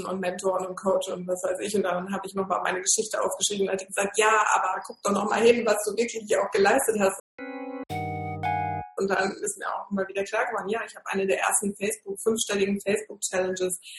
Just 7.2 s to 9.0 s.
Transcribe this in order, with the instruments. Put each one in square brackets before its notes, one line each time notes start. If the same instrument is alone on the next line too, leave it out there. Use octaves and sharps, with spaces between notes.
[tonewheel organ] C4 C#4 B4
[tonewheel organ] G2 D#3 [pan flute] F#5
[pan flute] F5 [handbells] F#5 G#5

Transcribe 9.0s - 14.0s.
Und dann ist mir auch immer wieder klar geworden, ja, ich habe eine der ersten Facebook, fünfstelligen Facebook-Challenges